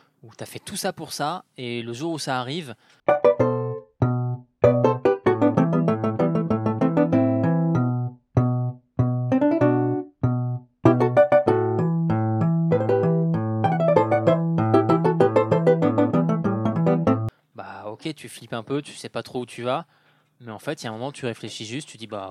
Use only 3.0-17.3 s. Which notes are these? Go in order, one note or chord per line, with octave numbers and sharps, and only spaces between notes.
D5 F#5
B4 D5
B2 A4 C5
B2
B2 B4 D5
A4 C5
G4 B4
A2 F#4 A4
B3 D4
E3 A3 C4
G3 B3
A2 A3
A3
E3 G3 B3
A3
A2 A3
A3
E3 A3 C4
B3 D4
A2 C4 E4
E3
B2
B2
B2
C4
D4
E4
B2 D4 F#4
B2
B2 E4 G4
F#4 A4
D5 F#5
D5 F#5
A2 F#4 A4
E3
A2
E3
A2 B4
C5
G4 B4
E3
A2
E3 G5
F#5
E5
D5
A2 A4 C5
D5 F#5
E3 C5 E5
A2
E4 G4
E3 E4 G4
F#4 A4
A2 G4 B4
A4 C5
E3 A4 C5
G4 B4
A2 B3 D4
B3 D4
E3 G3 B3
A3
A2 G3
A3
E3
G3 B3
A2 A3 C4